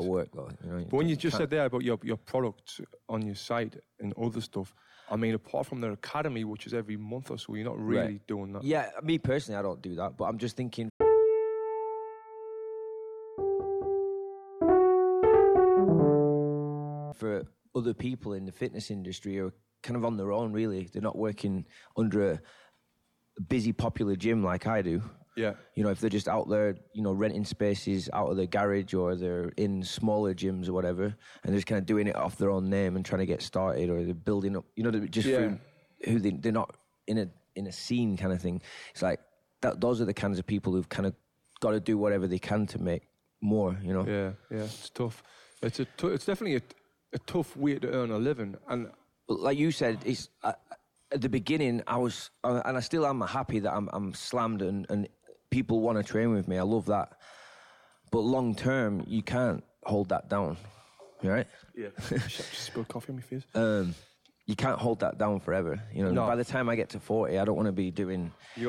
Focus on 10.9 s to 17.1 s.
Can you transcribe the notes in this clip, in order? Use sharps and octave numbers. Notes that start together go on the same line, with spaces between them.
A4
G4
G4
G4
E4
F#4
A4
G4
F#4
G3
E3
D3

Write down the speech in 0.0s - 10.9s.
of work though. You know, But when you just said there about your your products on your site and other stuff, I mean apart from their academy, which is every month or so, you're not really Right. doing that. Yeah, me personally, I don't do that, but I'm just thinking